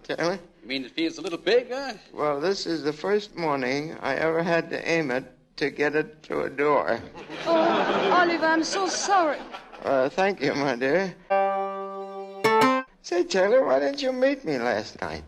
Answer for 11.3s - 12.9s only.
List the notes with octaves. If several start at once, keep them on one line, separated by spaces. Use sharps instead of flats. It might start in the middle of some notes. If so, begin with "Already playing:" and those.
Already playing: G3 G4
A3 A4
C4 C5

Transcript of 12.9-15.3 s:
Say, Taylor, why didn't you meet me last night?